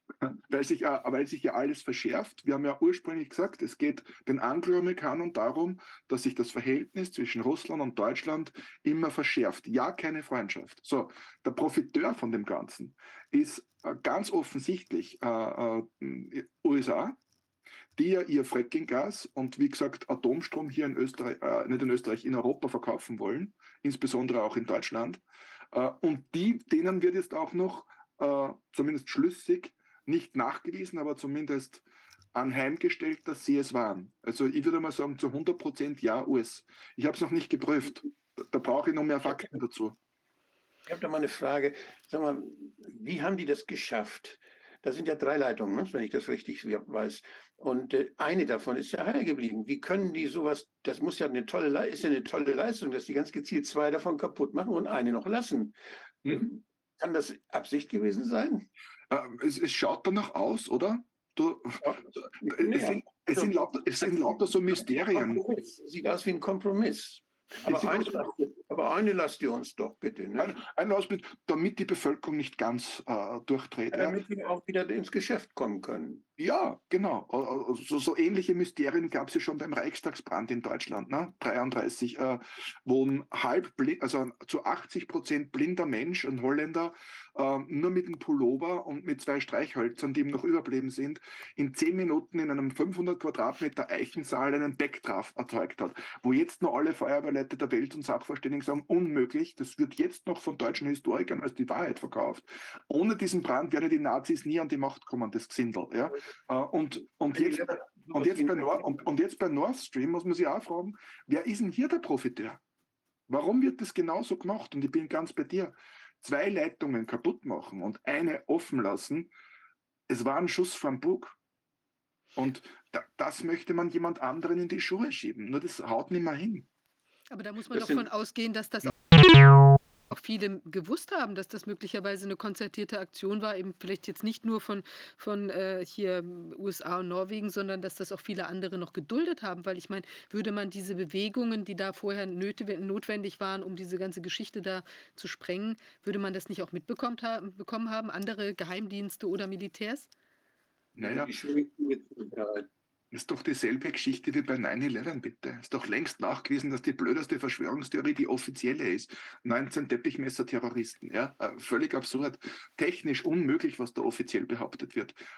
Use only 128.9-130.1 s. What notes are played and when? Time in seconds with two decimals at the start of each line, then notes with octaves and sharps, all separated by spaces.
129.12 E3
129.18 D3
129.23 F#4
129.29 E4
129.34 C#3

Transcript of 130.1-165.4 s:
auch viele gewusst haben, dass das möglicherweise eine konzertierte Aktion war, eben vielleicht jetzt nicht nur von, von äh, hier USA und Norwegen, sondern dass das auch viele andere noch geduldet haben. Weil ich meine, würde man diese Bewegungen, die da vorher notwendig waren, um diese ganze Geschichte da zu sprengen, würde man das nicht auch mitbekommen haben, bekommen haben, andere Geheimdienste oder Militärs? Naja, Die schwingen jetzt bereit. Ist doch dieselbe Geschichte wie bei 9-11, bitte. Ist doch längst nachgewiesen, dass die blödeste Verschwörungstheorie die offizielle ist. 19 Teppichmesser-Terroristen, ja. Äh, Völlig absurd. Technisch unmöglich, was da offiziell behauptet wird.